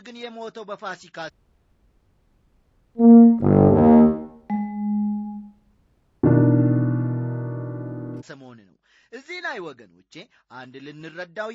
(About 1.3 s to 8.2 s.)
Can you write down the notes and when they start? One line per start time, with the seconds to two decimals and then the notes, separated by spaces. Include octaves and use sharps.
2.98 A#3
3.40 G1
3.71 D#2
4.50 G#3
6.23 B2 D#3 E3 D4